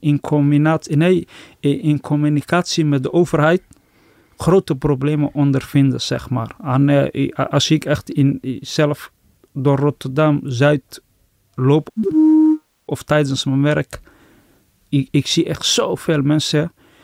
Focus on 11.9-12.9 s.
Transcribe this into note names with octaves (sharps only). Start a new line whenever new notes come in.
A3
G4
D#4